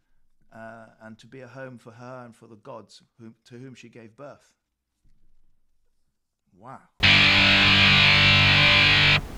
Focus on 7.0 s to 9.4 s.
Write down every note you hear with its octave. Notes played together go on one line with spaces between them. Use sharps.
G2 D3